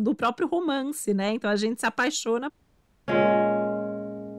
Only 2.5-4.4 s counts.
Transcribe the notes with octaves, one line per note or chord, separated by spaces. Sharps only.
A#2 G#3 C#4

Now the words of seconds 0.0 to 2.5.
do próprio romance, né? Então a gente se apaixona